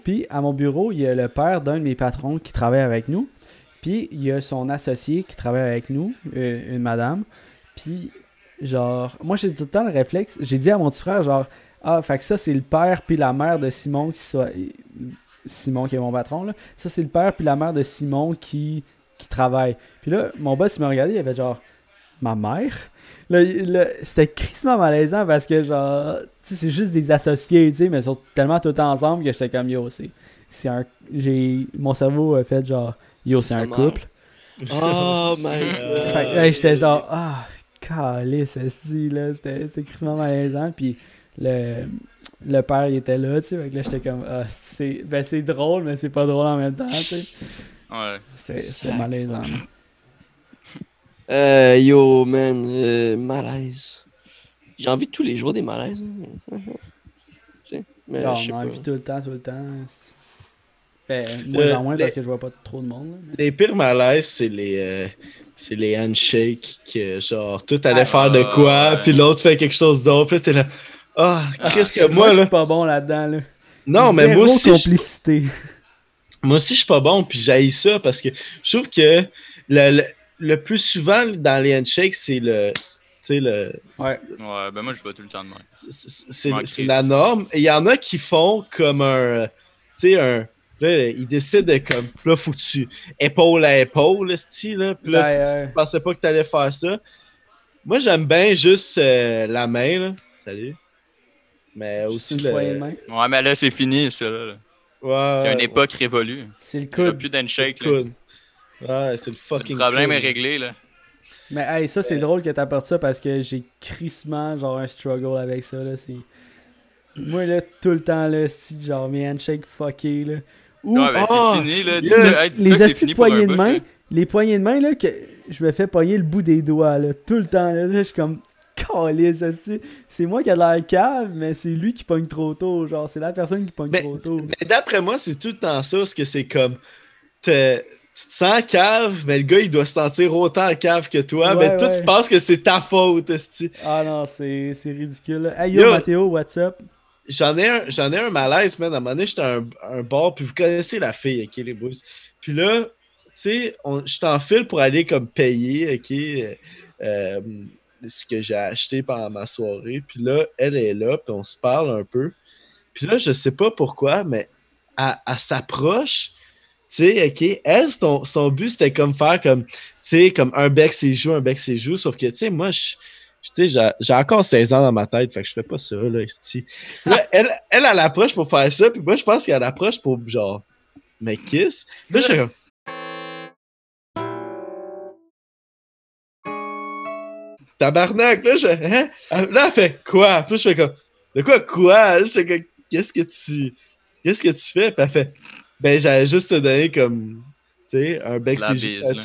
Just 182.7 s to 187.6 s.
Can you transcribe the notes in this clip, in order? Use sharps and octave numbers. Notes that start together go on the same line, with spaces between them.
E3 C4 A4 C#5
A#2 F#3 G3 E4
G#3 D4 G#4 C#6
E5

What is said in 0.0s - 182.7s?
Puis à mon bureau, il y a le père d'un de mes patrons qui travaille avec nous. Puis il y a son associé qui travaille avec nous, euh, une madame. Puis genre, moi j'ai tout le temps le réflexe. J'ai dit à mon petit frère, genre, ah, fait que ça c'est le père puis la mère de Simon qui soit. Simon qui est mon patron, là. Ça c'est le père puis la mère de Simon qui, qui travaille. Puis là, mon boss il m'a regardé, il avait genre, ma mère. Là, c'était crissement malaisant parce que genre, tu sais, c'est juste des associés, tu sais, mais ils sont tellement tout ensemble que j'étais comme yo, c'est. C'est un. J'ai. Mon cerveau a fait genre. Yo, c'est un couple. Oh my god. Fait que là, j'étais genre, ah, calice, esti, là, c'était c'était crissement malaisant. Puis le, le père, il était là, tu sais. Fait que là, j'étais comme, ah, c'est ben, c'est drôle, mais c'est pas drôle en même temps, tu sais. Ouais. C'était c'était malaisant. Euh, yo, man, euh, malaise. J'ai envie de tous les jours des malaises. hein. tu sais, mais Non, je sais on a pas. envie tout le temps, tout le temps. Ben, moins en moins les- parce que je vois pas trop de monde. là. Les pires malaises, c'est les, euh, c'est les handshakes que, genre, tout allait Ah, faire de quoi, ouais. puis l'autre fait quelque chose d'autre, puis là, t'es là. Ah, qu'est-ce que moi, je là. suis pas bon là-dedans, là. Non, mais moi aussi, je, complicité. moi aussi, je suis pas bon, puis j'haïs ça parce que je trouve que le, le, le plus souvent dans les handshakes, c'est le. Tu sais, le. Ouais. Ouais, ben moi je vois tout le temps de même. c'est- la norme. Et il y en a qui font comme un. Tu sais, un. Là, ils décident de comme. Là, faut que tu. Épaule à épaule, style. Là, puis là, tu pensais pas que t'allais faire ça. Moi, j'aime bien juste euh, la main, là. Salut. Mais aussi le. Ouais, mais là c'est fini, ça. Là. Ouais, C'est une ouais, époque révolue. C'est le Il n'y a coude. plus d'handshake. le. Ouais, c'est le Le fucking. problème cool. est réglé, là. Mais hey, ça, c'est drôle que t'apportes ça parce que j'ai crissement genre un struggle avec ça. Là. C'est... Moi, là, tout le temps, là, c'est genre mes handshakes fuckés. Là. Ouais, ben, Ah, c'est fini, là. hey, les que c'est astuces fini de pour un poignées de main, les poignées de main, là, que je me fais pogner le bout des doigts, là, tout le temps. Là, je suis comme, calisse, c'est moi qui a de l'air cave, mais c'est lui qui pogne trop tôt. Genre, c'est la personne qui pogne Mais- trop tôt. Mais d'après moi, c'est tout le temps ça, parce que c'est comme. t'es- Tu te sens cave, mais le gars, il doit se sentir autant cave que toi, Ouais, mais toi, ouais. tu penses que c'est ta faute, esti. Ah non, c'est, c'est ridicule. Hey yo, Yo. Mathéo, what's up? J'en ai, un, j'en ai un malaise, man. À un moment donné, j'étais à un, un bar, puis vous connaissez la fille, ok, les boys. Puis là, tu sais, je t'enfile pour aller comme payer, ok, euh, euh, ce que j'ai acheté pendant ma soirée. Puis là, elle est là, puis on se parle un peu. Puis là, je sais pas pourquoi, mais elle s'approche. Tu sais, ok, elle, son, son but, c'était comme faire comme, tu sais, comme un bec, c'est joue, un bec, c'est joue. Sauf que, tu sais, moi, je. Tu sais, j'ai- encore 16 ans dans ma tête, fait que je fais pas ça, là, elle, elle, elle approche pour faire ça, puis moi, je pense qu'elle approche pour, genre, me kiss. Là, je fais comme,